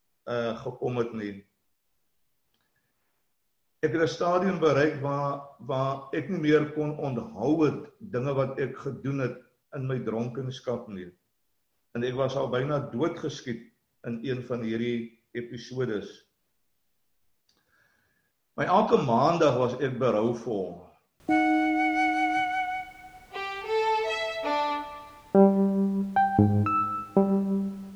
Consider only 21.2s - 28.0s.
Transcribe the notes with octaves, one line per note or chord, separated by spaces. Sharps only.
D#4 F#5
G4
A4
E5
D4
G3
G5
G#2
E6
G3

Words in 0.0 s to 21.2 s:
uh gekom het nie. Ek het 'n stadium bereik waar waar ek nie meer kon onthou het dinge wat ek gedoen het in my dronkenskap nie. En ek was al byna doodgeskiet in een van hierdie episodes. My elke maandag was ek berouvol.